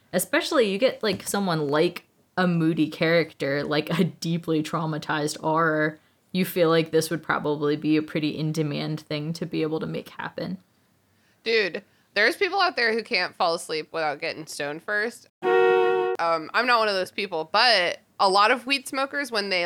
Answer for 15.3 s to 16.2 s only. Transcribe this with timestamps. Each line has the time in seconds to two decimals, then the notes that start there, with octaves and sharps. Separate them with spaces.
15.44 F#4 A#4